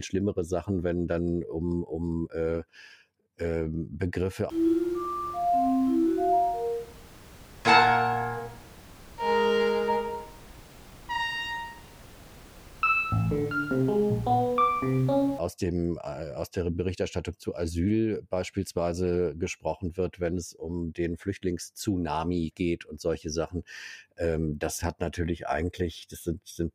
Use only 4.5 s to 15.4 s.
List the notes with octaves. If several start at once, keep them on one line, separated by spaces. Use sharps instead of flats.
E4
F4
D6
F5
C4
C4
E4
F#4
F5
A#5
A#4
A#2 A#3 A#4 F#5 A5
G#3 A#4
A#5
E6
A1
D3
F6
C3
G#3
A#1
B3
D6
C3
C#4